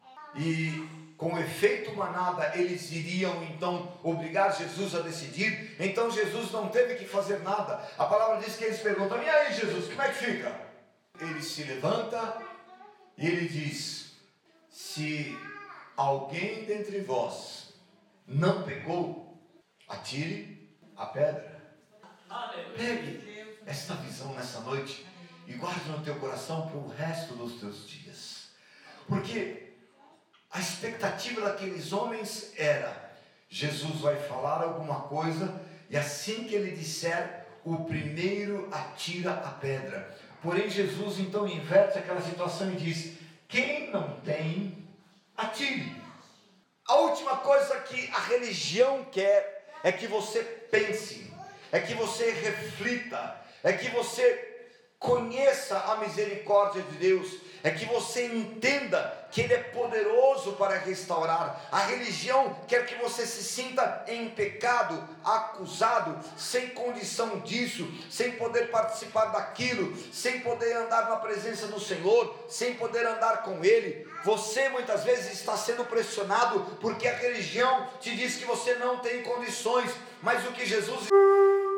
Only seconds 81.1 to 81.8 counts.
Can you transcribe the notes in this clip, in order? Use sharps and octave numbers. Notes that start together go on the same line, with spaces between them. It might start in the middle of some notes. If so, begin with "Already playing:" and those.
Already playing: G4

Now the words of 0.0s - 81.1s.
e com efeito manada, eles iriam então obrigar Jesus a decidir. Então Jesus não teve que fazer nada. A palavra diz que eles perguntam: E aí, Jesus, como é que fica? Ele se levanta e ele diz: Se alguém dentre vós não pegou, atire a pedra. Pegue esta visão nessa noite e guarde no teu coração para o resto dos teus dias. Porque a expectativa daqueles homens era: Jesus vai falar alguma coisa e assim que ele disser, o primeiro atira a pedra. Porém, Jesus então inverte aquela situação e diz: quem não tem, atire. A última coisa que a religião quer é que você pense, é que você reflita, é que você conheça a misericórdia de Deus, é que você entenda que Ele é poderoso para restaurar. A religião quer que você se sinta em pecado, acusado, sem condição disso, sem poder participar daquilo, sem poder andar na presença do Senhor, sem poder andar com Ele. Você muitas vezes está sendo pressionado porque a religião te diz que você não tem condições, mas o que Jesus